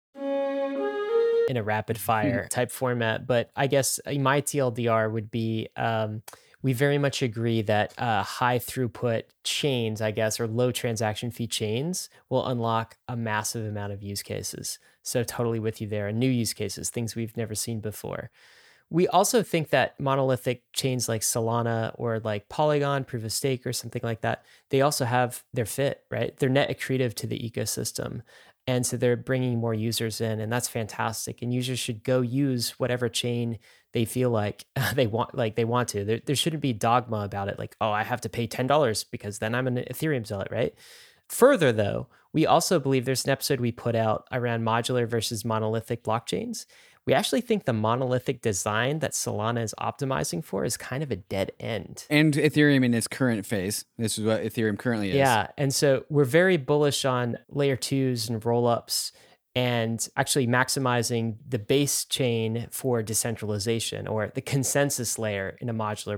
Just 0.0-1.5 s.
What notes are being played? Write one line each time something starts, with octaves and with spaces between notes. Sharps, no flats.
C#4
G#4
A#4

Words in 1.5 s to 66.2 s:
in a rapid fire type format, but I guess my TLDR would be um, we very much agree that uh, high throughput chains, I guess, or low transaction fee chains will unlock a massive amount of use cases. So, totally with you there. And new use cases, things we've never seen before. We also think that monolithic chains like Solana or like Polygon, Proof of Stake, or something like that, they also have their fit, right? They're net accretive to the ecosystem. And so they're bringing more users in, and that's fantastic. And users should go use whatever chain they feel like they want, like they want to. There, there shouldn't be dogma about it, like, oh, I have to pay ten dollars because then I'm an Ethereum zealot, right? Further, though, we also believe there's an episode we put out around modular versus monolithic blockchains. We actually think the monolithic design that Solana is optimizing for is kind of a dead end. And Ethereum in its current phase. This is what Ethereum currently is. Yeah. And so we're very bullish on layer twos and rollups and actually maximizing the base chain for decentralization or the consensus layer in a modular